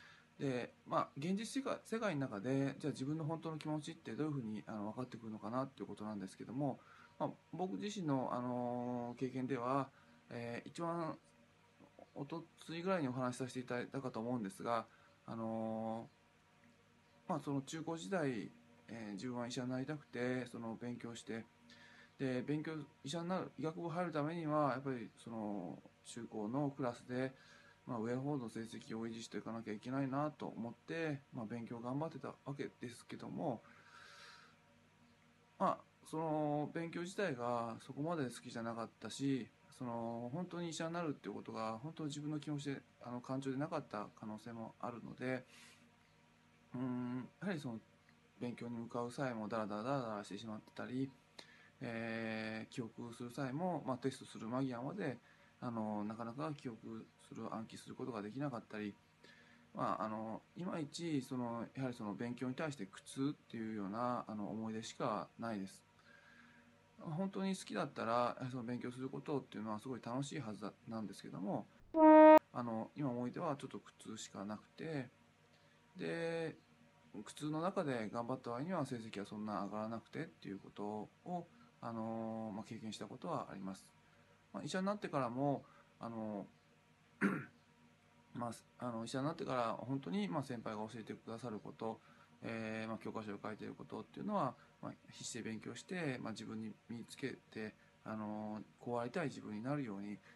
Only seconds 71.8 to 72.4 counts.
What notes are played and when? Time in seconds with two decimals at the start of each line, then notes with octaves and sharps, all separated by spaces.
71.97 D#4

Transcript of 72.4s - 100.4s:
あの今思い出はちょっと苦痛しかなくてで苦痛の中で頑張った割には成績はそんな上がらなくてっていうことをあのまあ、経験したことはあります。まあ、医者になってからもあのまあ、あの医者になってから本当にまあ先輩が教えてくださること、えーまあ、教科書を書いていることっていうのは、まあ、必死で勉強して、まあ、自分に身につけてあのこうありたい自分になるように、